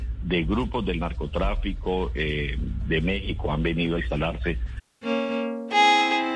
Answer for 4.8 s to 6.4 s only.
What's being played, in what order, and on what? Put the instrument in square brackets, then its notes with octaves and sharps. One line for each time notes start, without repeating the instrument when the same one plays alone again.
[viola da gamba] A#3 C#4
[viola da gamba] C4 E4 [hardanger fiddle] G#4